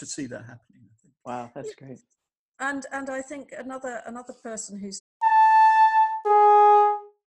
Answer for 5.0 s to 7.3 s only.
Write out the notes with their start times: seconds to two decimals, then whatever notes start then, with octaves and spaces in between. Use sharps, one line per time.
5.23 A5
6.26 G#4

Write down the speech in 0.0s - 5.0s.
to see that happening. I think. Wow, that's great. And and I think another another person who's